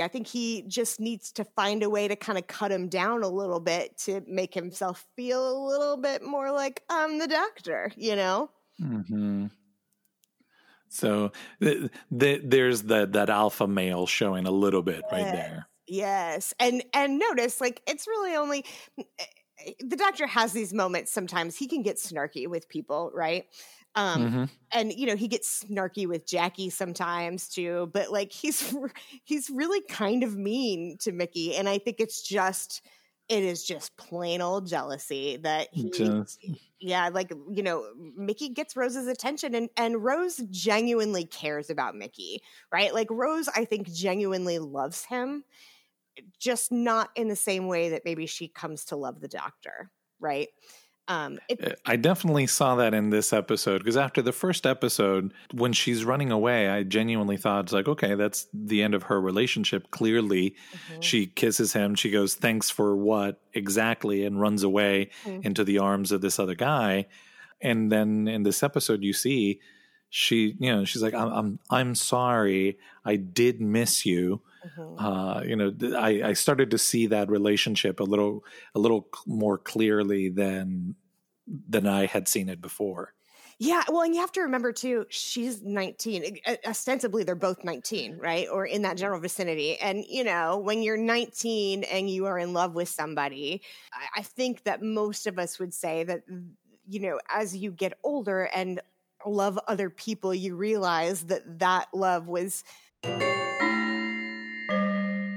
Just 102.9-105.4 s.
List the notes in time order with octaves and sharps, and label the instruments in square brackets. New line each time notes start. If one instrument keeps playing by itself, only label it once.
[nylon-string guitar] B2 F3 G3 [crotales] F7
[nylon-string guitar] G4 C#5 [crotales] A6 C7 F7
[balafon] A3 D4 E4 [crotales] A#6
[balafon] G3 C5